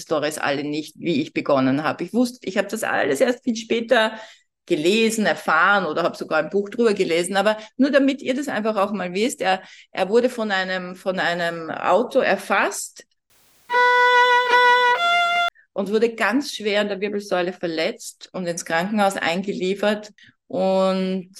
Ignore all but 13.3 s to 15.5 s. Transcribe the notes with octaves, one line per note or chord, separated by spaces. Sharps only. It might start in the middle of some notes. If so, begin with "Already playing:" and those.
B4
B4
F5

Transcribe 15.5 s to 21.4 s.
und wurde ganz schwer an der Wirbelsäule verletzt und ins Krankenhaus eingeliefert. Und